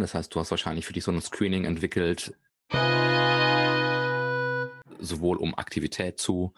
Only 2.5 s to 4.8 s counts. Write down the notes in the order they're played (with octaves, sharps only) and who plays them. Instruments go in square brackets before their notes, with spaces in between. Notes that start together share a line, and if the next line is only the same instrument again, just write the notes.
[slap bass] C3 [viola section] D#4 F4 [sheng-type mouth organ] B4 [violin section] D#5 G#5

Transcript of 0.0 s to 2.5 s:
Das heißt, du hast wahrscheinlich für dich so ein Screening entwickelt,